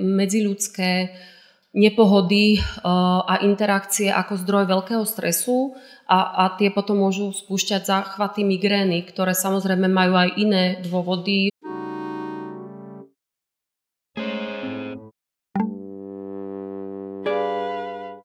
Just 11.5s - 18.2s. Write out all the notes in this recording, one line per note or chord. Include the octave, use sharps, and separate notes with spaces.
C#3 G3 A3 D#4 F#4
G#3 A3 C#4 G#4 C5
A2 C4
G2 G3 A3
G#4 B4 D5 F5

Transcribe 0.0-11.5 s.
medziľudské nepohody e, a interakcie ako zdroj veľkého stresu a, a tie potom môžu spúšťať záchvaty migrény, ktoré samozrejme majú aj iné dôvody,